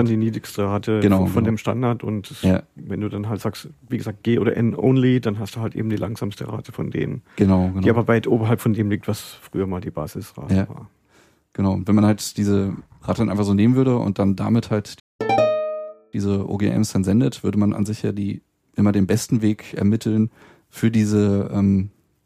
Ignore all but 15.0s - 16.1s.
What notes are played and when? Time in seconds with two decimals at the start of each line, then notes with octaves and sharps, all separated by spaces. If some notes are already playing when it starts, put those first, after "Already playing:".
15.21 A4
15.29 G5
15.38 D#5